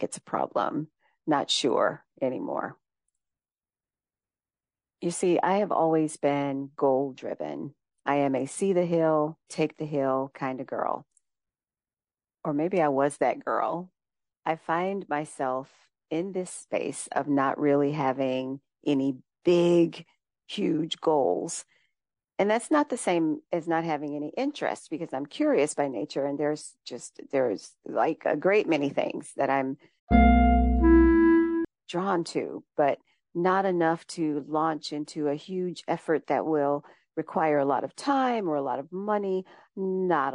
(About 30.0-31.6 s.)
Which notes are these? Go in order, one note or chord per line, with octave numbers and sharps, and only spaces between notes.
B1 A3 B3 F5
E4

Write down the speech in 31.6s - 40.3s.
drawn to, but not enough to launch into a huge effort that will require a lot of time or a lot of money, not